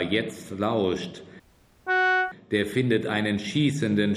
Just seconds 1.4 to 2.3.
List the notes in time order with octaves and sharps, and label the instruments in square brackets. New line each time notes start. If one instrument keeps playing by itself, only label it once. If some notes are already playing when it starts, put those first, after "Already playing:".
[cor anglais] F#4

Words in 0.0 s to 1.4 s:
jetzt lauscht,